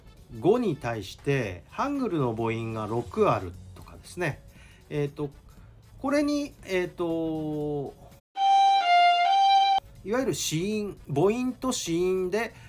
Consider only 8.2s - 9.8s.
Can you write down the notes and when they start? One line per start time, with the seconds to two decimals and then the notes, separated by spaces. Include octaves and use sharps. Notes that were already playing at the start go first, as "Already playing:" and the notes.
8.38 G5
8.83 F5
9.27 G5